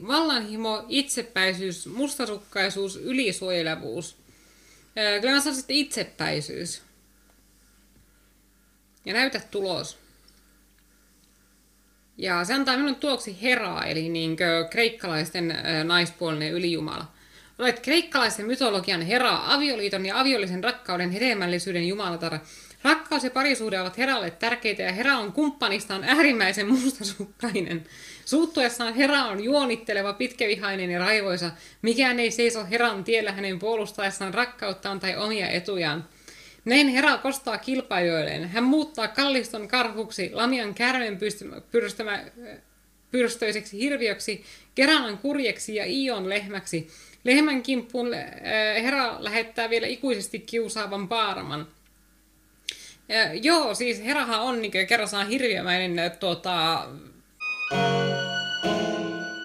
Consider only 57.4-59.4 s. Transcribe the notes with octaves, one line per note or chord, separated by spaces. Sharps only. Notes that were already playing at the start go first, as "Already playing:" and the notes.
Already playing: D#6
C#3 F#3 A#3 F#6
A2 F3 G#3
F#6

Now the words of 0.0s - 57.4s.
Vallanhimo, itsepäisyys, mustasukkaisuus, ylisuojelevuus. Kyllä mä että itsepäisyys. Ja näytä tulos. Ja se antaa minun tuoksi Heraa, eli niin kreikkalaisten naispuolinen ylijumala. Olet kreikkalaisen mytologian Heraa, avioliiton ja aviolisen rakkauden hedelmällisyyden jumalatar. Rakkaus ja parisuhde ovat Heralle tärkeitä ja Hera on kumppanistaan äärimmäisen mustasukkainen. Suuttuessaan Hera on juonitteleva, pitkävihainen ja raivoisa. Mikään ei seiso Heran tiellä hänen puolustaessaan rakkauttaan tai omia etujaan. Näin Hera kostaa kilpailijoilleen. Hän muuttaa kalliston karhuksi, lamian kärmen pyrstöiseksi hirviöksi, Keranan kurjeksi ja Ion lehmäksi. Lehmän kimppuun äh, Hera lähettää vielä ikuisesti kiusaavan paaraman. Ja, joo, siis Herahan on niin kerrassaan hirviömäinen tuota,